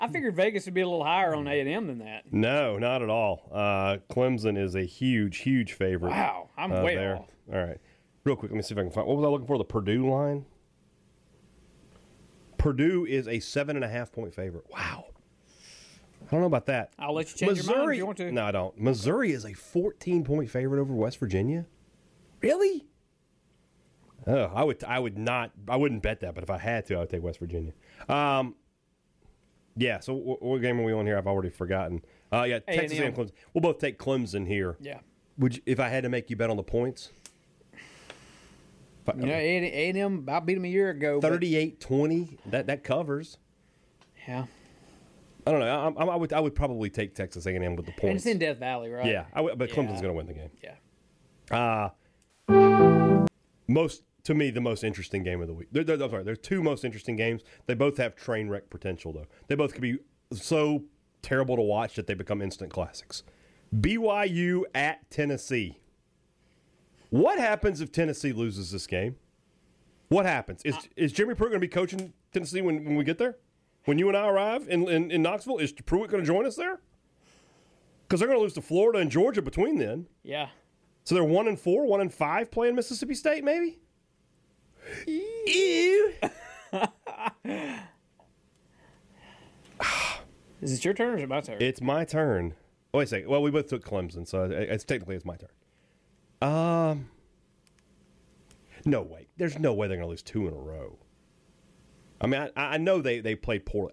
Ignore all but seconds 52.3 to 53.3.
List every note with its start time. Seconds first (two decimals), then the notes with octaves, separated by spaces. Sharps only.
52.49 A2 G4
52.79 E3
53.08 G3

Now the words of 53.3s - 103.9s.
most to me the most interesting game of the week. There, there, I'm sorry, there's two most interesting games. They both have train wreck potential though. They both could be so terrible to watch that they become instant classics. BYU at Tennessee. What happens if Tennessee loses this game? What happens? Is is Jimmy Pruitt going to be coaching Tennessee when, when we get there? When you and I arrive in, in, in Knoxville, is Pruitt going to join us there? Because they're going to lose to Florida and Georgia between then. Yeah. So they're one and four, one and five playing Mississippi State, maybe. Ew. Is it your turn or is it my turn? It's my turn. Oh, wait a second. Well, we both took Clemson, so it's technically it's my turn. Um, no way. There's no way they're going to lose two in a row. I mean, I, I know they they played poorly.